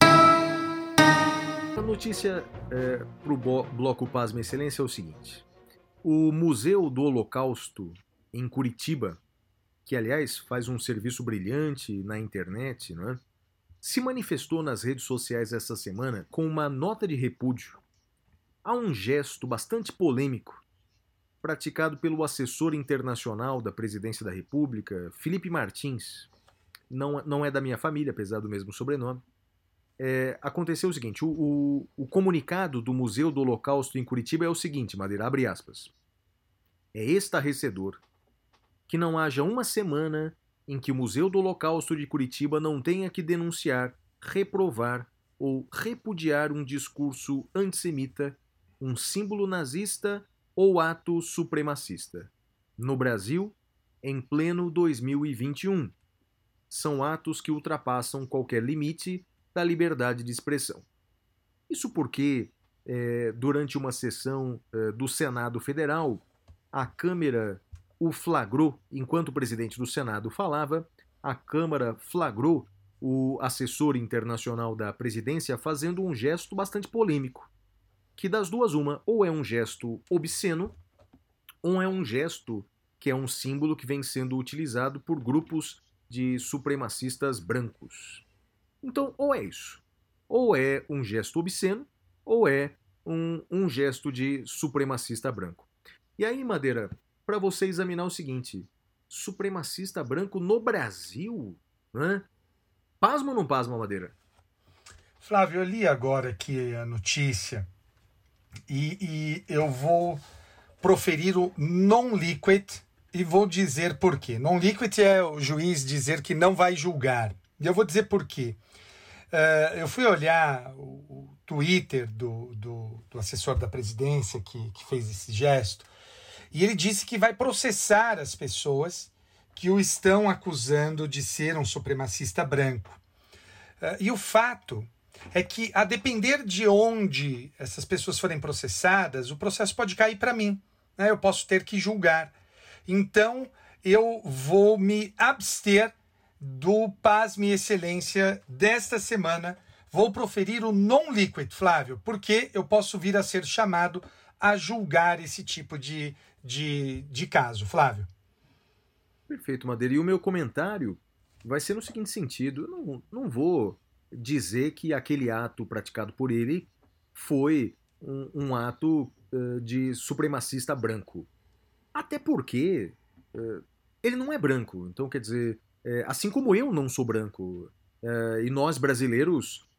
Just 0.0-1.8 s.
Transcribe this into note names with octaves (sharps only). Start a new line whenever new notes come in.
E4
D#4